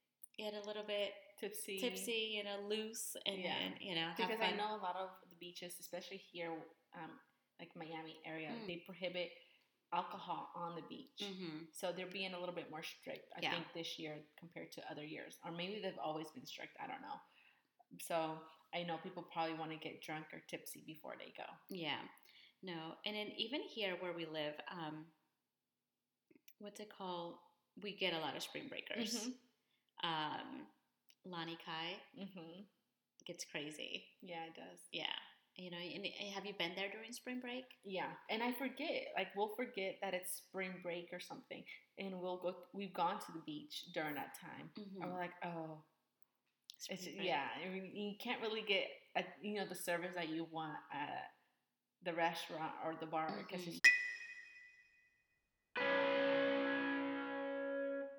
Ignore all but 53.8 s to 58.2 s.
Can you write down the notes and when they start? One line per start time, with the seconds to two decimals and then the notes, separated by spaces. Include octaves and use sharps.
53.84 A#6 B6 D#7
55.77 C#4 B4